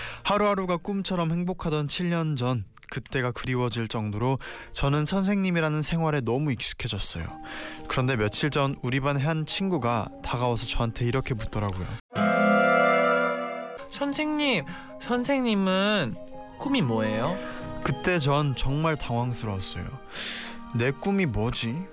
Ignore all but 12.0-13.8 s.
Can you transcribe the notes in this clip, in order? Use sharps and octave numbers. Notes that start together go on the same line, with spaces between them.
F3 G#3 B3 D5 E5 F5